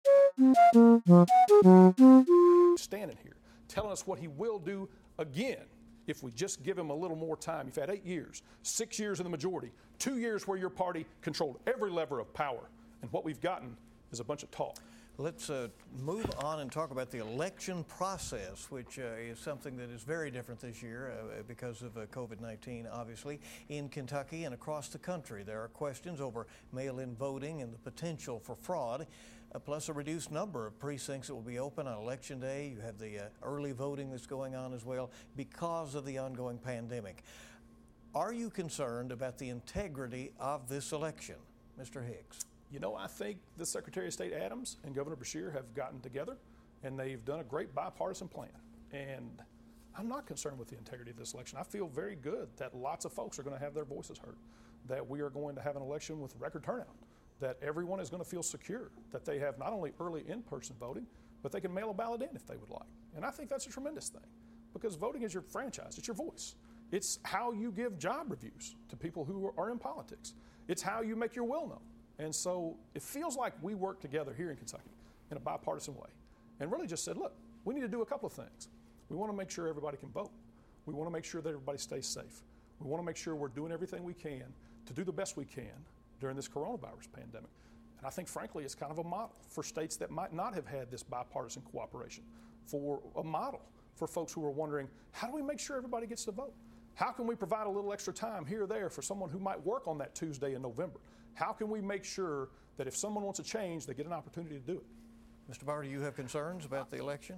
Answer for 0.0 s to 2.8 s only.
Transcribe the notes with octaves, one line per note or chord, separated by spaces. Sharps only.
C#5
C4
F5
A#3
F3
F#5
G#4
F#3
C4
F4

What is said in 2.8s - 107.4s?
standing here telling us what he will do again if we just give him a little more time. You've had eight years, six years in the majority, two years where your party controlled every lever of power. And what we've gotten is a bunch of talk. Let's uh, move on and talk about the election process, which uh, is something that is very different this year uh, because of uh, COVID 19, obviously. In Kentucky and across the country, there are questions over mail in voting and the potential for fraud, uh, plus a reduced number of precincts that will be open on Election Day. You have the uh, early voting that's going on as well because of the ongoing pandemic. Are you concerned about the integrity of this election, Mr. Hicks? You know, I think the Secretary of State Adams and Governor Beshear have gotten together and they've done a great bipartisan plan. And I'm not concerned with the integrity of this election. I feel very good that lots of folks are going to have their voices heard, that we are going to have an election with record turnout, that everyone is going to feel secure, that they have not only early in person voting, but they can mail a ballot in if they would like. And I think that's a tremendous thing because voting is your franchise, it's your voice. It's how you give job reviews to people who are in politics, it's how you make your will known. And so it feels like we worked together here in Kentucky in a bipartisan way and really just said, look, we need to do a couple of things. We want to make sure everybody can vote. We want to make sure that everybody stays safe. We want to make sure we're doing everything we can to do the best we can during this coronavirus pandemic. And I think, frankly, it's kind of a model for states that might not have had this bipartisan cooperation, for a model for folks who are wondering how do we make sure everybody gets to vote? How can we provide a little extra time here or there for someone who might work on that Tuesday in November? How can we make sure that if someone wants a change, they get an opportunity to do it? Mr. Barr, do you have concerns about the election?